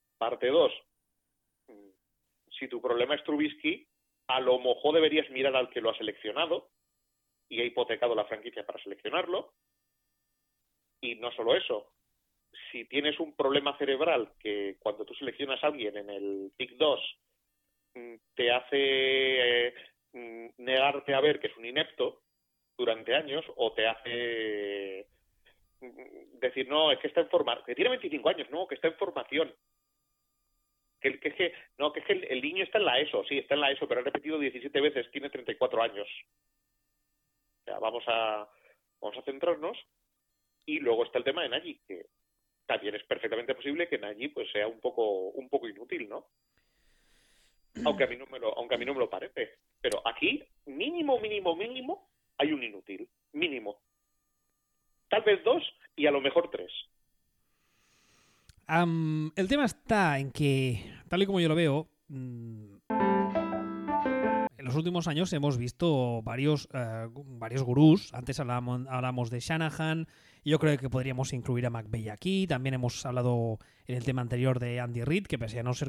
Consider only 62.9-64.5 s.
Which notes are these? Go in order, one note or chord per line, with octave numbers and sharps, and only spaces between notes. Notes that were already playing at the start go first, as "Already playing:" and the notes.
Already playing: A3 C4
G3
E4
E4
D4
C4
A3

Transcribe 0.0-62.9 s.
Parte dos, mm, si tu problema es Trubisky, a lo mejor deberías mirar al que lo ha seleccionado y ha hipotecado la franquicia para seleccionarlo. Y no solo eso, si tienes un problema cerebral que cuando tú seleccionas a alguien en el pick 2 mm, te hace eh, mm, negarte a ver que es un inepto durante años o te hace decir, no, es que está en formación, que tiene 25 años, no, que está en formación. Que, que, es que, no, que es que el, niño está en la ESO, sí, está en la ESO, pero ha repetido 17 veces, tiene 34 años. Ya, vamos a, vamos a centrarnos. Y luego está el tema de Nagy, que también es perfectamente posible que Nagy pues sea un poco, un poco inútil, ¿no? Aunque a mí no me lo, aunque a mí no me lo parece. Pero aquí, mínimo, mínimo, mínimo, hay un inútil. Mínimo tal vez dos y a lo mejor tres. El tema está en que, tal y como yo lo veo, mm,